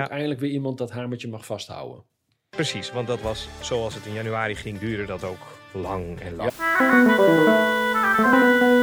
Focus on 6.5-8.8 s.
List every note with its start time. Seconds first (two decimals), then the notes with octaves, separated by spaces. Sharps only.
6.60 E4
6.75 F#4
6.79 C4 E4
6.89 B3 F#4
7.06 A3 B4
7.18 G3 B4
7.27 E3
7.38 D#3
7.47 A3
7.95 A4
8.04 G4
8.14 A3 A4
8.24 B3 C5
8.33 C4 B4
8.42 B3
8.61 B3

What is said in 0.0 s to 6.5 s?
ook eindelijk weer iemand dat hamertje mag vasthouden. Precies, want dat was zoals het in januari ging, duurde dat ook lang en lang.